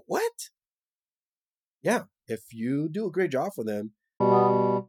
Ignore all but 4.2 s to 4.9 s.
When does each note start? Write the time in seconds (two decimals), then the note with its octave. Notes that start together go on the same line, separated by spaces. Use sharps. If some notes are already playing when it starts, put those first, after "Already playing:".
Already playing: B2 G3
4.30 B3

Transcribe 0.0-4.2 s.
what? Yeah. If you do a great job for them,